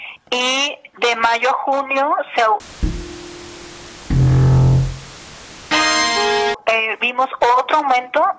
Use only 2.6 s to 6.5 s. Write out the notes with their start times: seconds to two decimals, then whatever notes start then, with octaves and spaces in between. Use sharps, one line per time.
2.83 D#4 F4
4.10 F1 D#2
5.72 A#3 D#4 C6
6.16 G#4